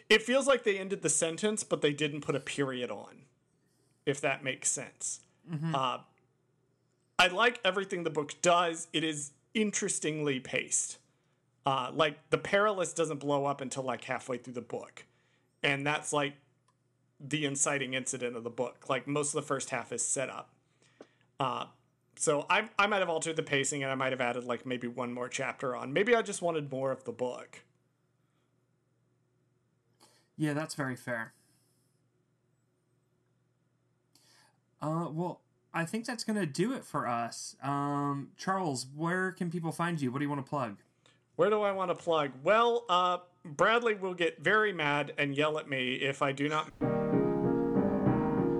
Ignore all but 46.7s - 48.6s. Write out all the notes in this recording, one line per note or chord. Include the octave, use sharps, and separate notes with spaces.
D#3 G3 A#3 D#4
C#3 F3 G#3 D#4
C#3 F3 A#3
G#1 G2 D#3 G#3 C4
C#2 C3 D#3 A#3 D#4
C#3 F3 A#3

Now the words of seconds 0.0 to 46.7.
It feels like they ended the sentence, but they didn't put a period on, if that makes sense. Uh, I like everything the book does. It is interestingly paced. Uh, like the perilous doesn't blow up until like halfway through the book, and that's like the inciting incident of the book. Like most of the first half is set up. Uh, so I I might have altered the pacing and I might have added like maybe one more chapter on. Maybe I just wanted more of the book. Yeah, that's very fair. Uh, well, I think that's going to do it for us. Um, Charles, where can people find you? What do you want to plug? Where do I want to plug? Well, uh, Bradley will get very mad and yell at me if I do not